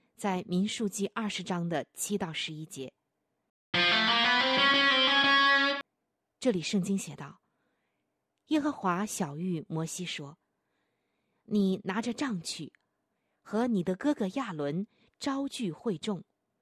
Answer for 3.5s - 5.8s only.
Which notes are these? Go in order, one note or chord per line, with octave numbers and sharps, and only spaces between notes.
F3
A3
A#3
B3
C4
C#4
C#4
C4
C#4
C#4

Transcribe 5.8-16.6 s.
这里圣经写道：“耶和华小谕摩西说：‘你拿着杖去，和你的哥哥亚伦招聚会众，